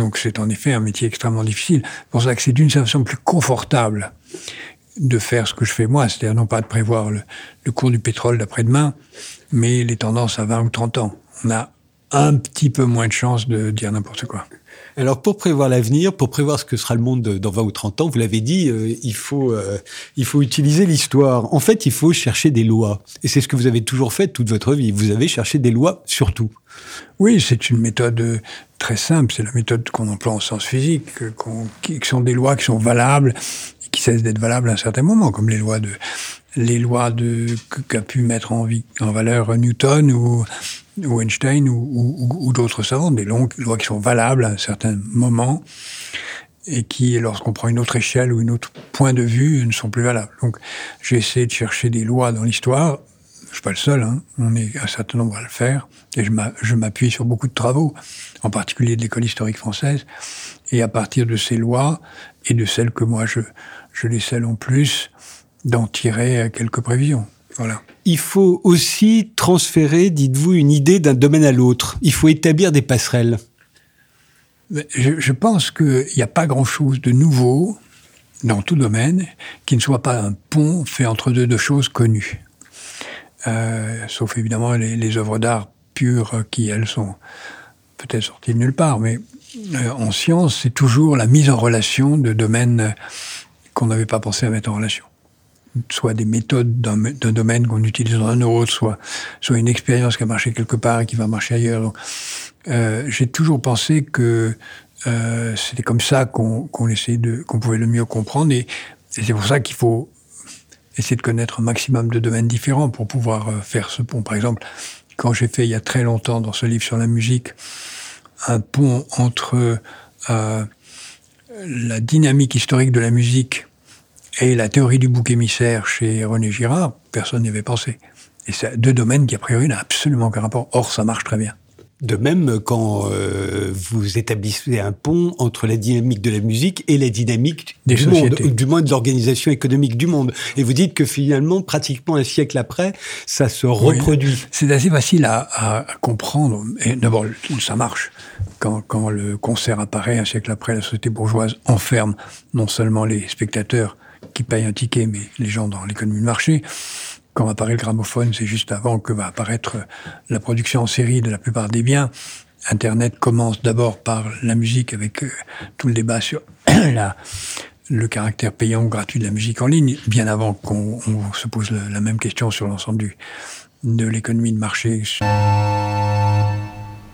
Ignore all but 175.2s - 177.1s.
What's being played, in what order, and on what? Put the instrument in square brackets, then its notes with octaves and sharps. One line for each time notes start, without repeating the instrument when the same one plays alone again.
[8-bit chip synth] G#2 A5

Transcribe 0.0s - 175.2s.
Donc c'est en effet un métier extrêmement difficile. Pour ça que c'est d'une façon plus confortable de faire ce que je fais moi, c'est-à-dire non pas de prévoir le, le cours du pétrole d'après-demain, mais les tendances à 20 ou 30 ans. On a un petit peu moins de chances de dire n'importe quoi. Alors pour prévoir l'avenir, pour prévoir ce que sera le monde dans 20 ou 30 ans, vous l'avez dit, euh, il faut euh, il faut utiliser l'histoire. En fait, il faut chercher des lois. Et c'est ce que vous avez toujours fait toute votre vie. Vous avez cherché des lois surtout. Oui, c'est une méthode euh, très simple. C'est la méthode qu'on emploie en sciences physiques, qui sont des lois qui sont valables et qui cessent d'être valables à un certain moment, comme les lois de les lois qu'a pu mettre en, vie, en valeur Newton ou ou Einstein ou, d'autres savants, des longues lois qui sont valables à un certain moment et qui, lorsqu'on prend une autre échelle ou une autre point de vue, ne sont plus valables. Donc, j'ai essayé de chercher des lois dans l'histoire. Je suis pas le seul, hein. on est un certain nombre à le faire, et je m'appuie sur beaucoup de travaux, en particulier de l'école historique française, et à partir de ces lois et de celles que moi je, je les scelle en plus, d'en tirer quelques prévisions. Voilà. Il faut aussi transférer, dites-vous, une idée d'un domaine à l'autre. Il faut établir des passerelles. Je, je pense qu'il n'y a pas grand-chose de nouveau dans tout domaine qui ne soit pas un pont fait entre deux, deux choses connues. Euh, sauf évidemment les, les œuvres d'art pures qui, elles, sont peut-être sorties de nulle part. Mais euh, en science, c'est toujours la mise en relation de domaines qu'on n'avait pas pensé à mettre en relation. Soit des méthodes d'un domaine qu'on utilise dans un autre, soit, soit une expérience qui a marché quelque part et qui va marcher ailleurs. Euh, J'ai toujours pensé que euh, c'était comme ça qu'on qu essayait de, qu'on pouvait le mieux comprendre. Et, et c'est pour ça qu'il faut essayer de connaître un maximum de domaines différents pour pouvoir euh, faire ce pont. Par exemple, quand j'ai fait il y a très longtemps dans ce livre sur la musique un pont entre euh, la dynamique historique de la musique et la théorie du bouc émissaire chez René Girard, personne n'y avait pensé. Et c'est deux domaines qui, a priori, n'ont absolument aucun rapport. Or, ça marche très bien. De même, quand euh, vous établissez un pont entre la dynamique de la musique et la dynamique Des du sociétés. monde, ou du moins de l'organisation économique du monde. Et vous dites que finalement, pratiquement un siècle après, ça se Oui. reproduit. C'est assez facile à, à- à comprendre. Et d'abord, ça marche. Quand, quand le concert apparaît, un siècle après, la société bourgeoise enferme non seulement les spectateurs qui payent un ticket, mais les gens dans l'économie de marché. Quand apparaît le gramophone, c'est juste avant que va apparaître la production en série de la plupart des biens. Internet commence d'abord par la musique avec euh, tout le débat sur le caractère payant ou gratuit de la musique en ligne, bien avant qu'on on se pose la, même question sur l'ensemble de l'économie de marché